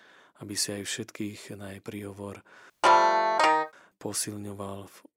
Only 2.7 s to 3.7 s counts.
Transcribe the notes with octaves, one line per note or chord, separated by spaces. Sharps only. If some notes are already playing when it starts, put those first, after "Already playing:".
F3 G3 A3
D#3 D#4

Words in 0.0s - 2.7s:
aby si aj všetkých na jej príhovor